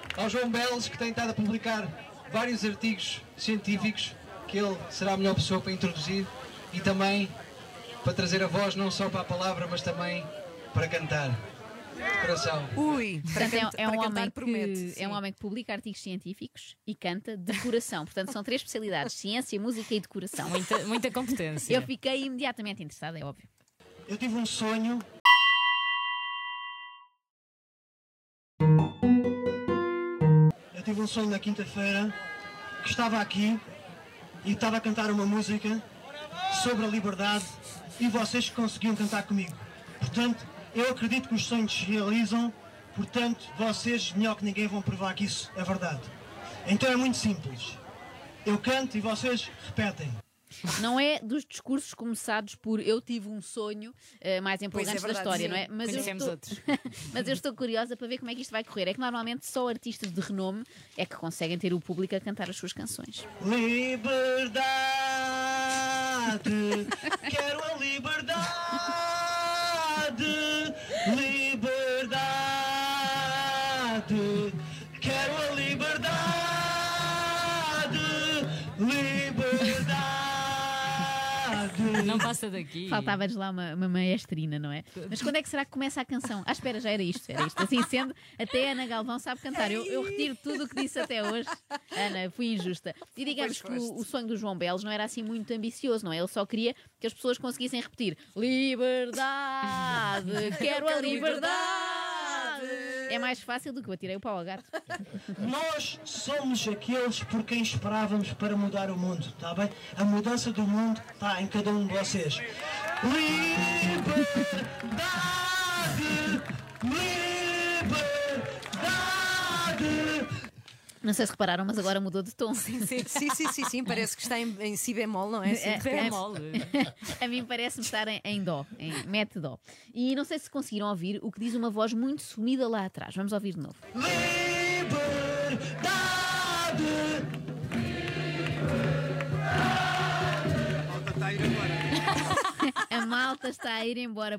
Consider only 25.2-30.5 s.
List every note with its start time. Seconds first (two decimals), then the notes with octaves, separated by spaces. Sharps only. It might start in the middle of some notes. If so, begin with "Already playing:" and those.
25.25 B5 C#6 B6 F7 G7
28.60 D#3
28.79 A5
29.03 B3
29.24 B4
29.46 B4
29.68 F4
30.21 D#3